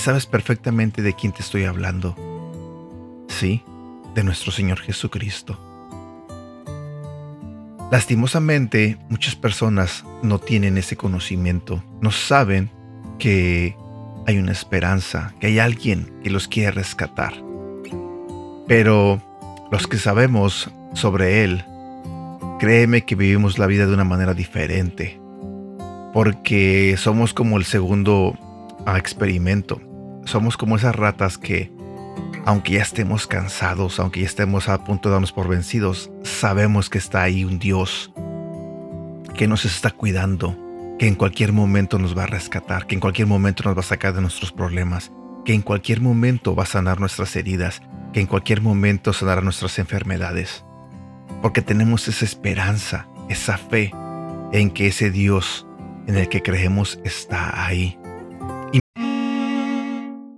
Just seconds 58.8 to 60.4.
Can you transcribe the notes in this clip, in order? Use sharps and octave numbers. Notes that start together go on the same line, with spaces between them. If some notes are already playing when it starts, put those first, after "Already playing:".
A#3 C#4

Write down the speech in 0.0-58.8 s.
sabes perfectamente de quién te estoy hablando. Sí, de nuestro Señor Jesucristo. Lastimosamente, muchas personas no tienen ese conocimiento, no saben que hay una esperanza, que hay alguien que los quiere rescatar. Pero los que sabemos sobre Él, créeme que vivimos la vida de una manera diferente, porque somos como el segundo ah, experimento, somos como esas ratas que aunque ya estemos cansados, aunque ya estemos a punto de darnos por vencidos, sabemos que está ahí un Dios que nos está cuidando, que en cualquier momento nos va a rescatar, que en cualquier momento nos va a sacar de nuestros problemas, que en cualquier momento va a sanar nuestras heridas, que en cualquier momento sanará nuestras enfermedades. Porque tenemos esa esperanza, esa fe en que ese Dios en el que creemos está ahí. Y